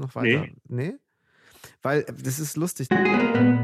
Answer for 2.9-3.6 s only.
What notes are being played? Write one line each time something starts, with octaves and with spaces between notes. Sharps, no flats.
G#3 F#4
G#4
G#3 B3
A#3
A#2 B3